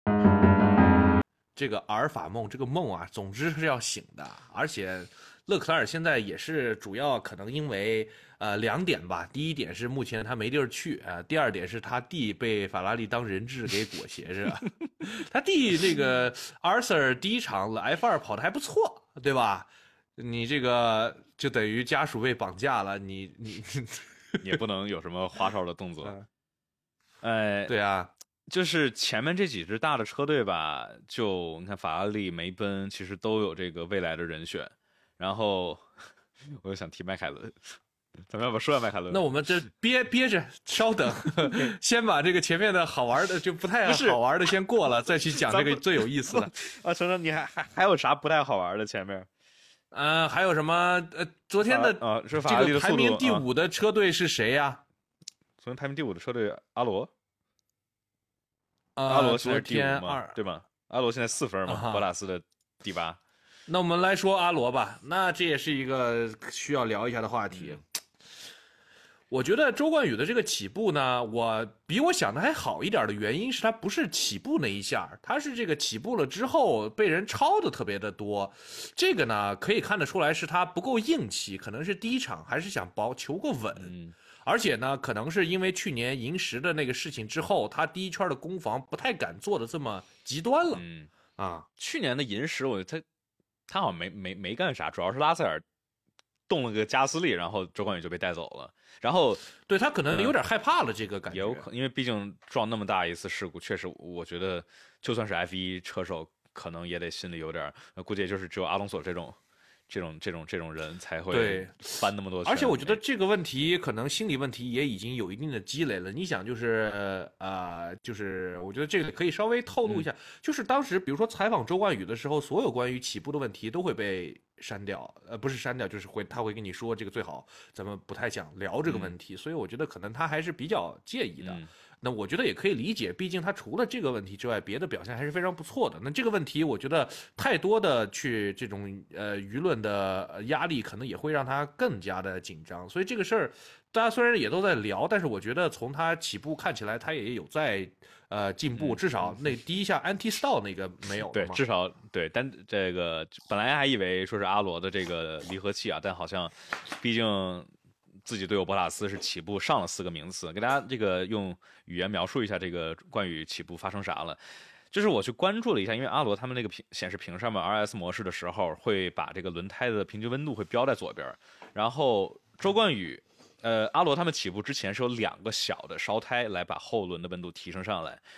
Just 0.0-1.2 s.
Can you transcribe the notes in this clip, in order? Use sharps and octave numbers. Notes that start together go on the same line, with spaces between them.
G#2
G2
G2
G#2
F2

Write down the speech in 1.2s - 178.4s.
这个阿尔法梦这个梦啊，总之是要醒的，而且。勒克莱尔现在也是主要可能因为呃两点吧，第一点是目前他没地儿去啊，第二点是他弟被法拉利当人质给裹挟着，他弟这个 Arthur 第一场 F 二跑的还不错，对吧？你这个就等于家属被绑架了，你你也不能有什么花哨的动作，哎，对啊，就是前面这几支大的车队吧，就你看法拉利、梅奔，其实都有这个未来的人选。然后我又想提迈凯伦，咱们要不说下迈凯伦？那我们这憋憋着，稍等，先把这个前面的好玩的就不太好玩的先过了，再去讲这个最有意思的。啊，程程，你还还还有啥不太好玩的？前面？呃，还有什么？呃，昨天的啊，这个排名第五的车队是谁呀？昨天排名第五的车队阿罗，阿罗昨天二对吧？阿罗现在四分嘛，博塔斯的第八。那我们来说阿罗吧，那这也是一个需要聊一下的话题。我觉得周冠宇的这个起步呢，我比我想的还好一点的原因是他不是起步那一下，他是这个起步了之后被人超的特别的多。这个呢可以看得出来是他不够硬气，可能是第一场还是想保求个稳，而且呢可能是因为去年银石的那个事情之后，他第一圈的攻防不太敢做的这么极端了。啊，去年的银石，我他。他好像没没没干啥，主要是拉塞尔动了个加斯利，然后周冠宇就被带走了。然后对他可能有点害怕了，这个感觉。有可，因为毕竟撞那么大一次事故，确实，我觉得 就算是 F 一车手，可能也得心里有点，估计也就是只有阿隆索这种。这种这种这种人才会翻那么多，而且我觉得这个问题可能心理问题也已经有一定的积累了。你想，就是呃呃，就是我觉得这个可以稍微透露一下，就是当时比如说采访周冠宇的时候，所有关于起步的问题都会被删掉，呃，不是删掉，就是会他会跟你说这个最好咱们不太想聊这个问题。所以我觉得可能他还是比较介意的。那我觉得也可以理解，毕竟他除了这个问题之外，别的表现还是非常不错的。那这个问题，我觉得太多的去这种呃舆论的压力，可能也会让他更加的紧张。所以这个事儿大家虽然也都在聊，但是我觉得从他起步看起来，他也有在 呃进步，至少那第一下 anti stall 那个没有。对，至少对，但这个本来还以为说是阿罗的这个离合器啊，但好像毕竟自己队友博塔斯是起步上了四个名次，给大家这个用语言描述一下这个关于起步发生啥了。就是我去关注了一下，因为阿罗他们那个屏显示屏上面 RS 模式的时候，会把这个轮胎的平均温度会标在左边，然后周冠宇。呃，阿罗他们起步之前是有两个小的烧胎来把后轮的温度提升上来。